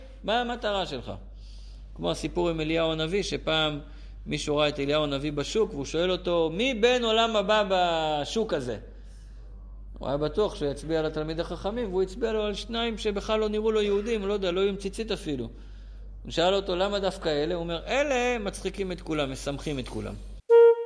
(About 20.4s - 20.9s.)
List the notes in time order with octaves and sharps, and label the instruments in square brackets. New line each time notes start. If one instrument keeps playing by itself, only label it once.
[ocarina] A#4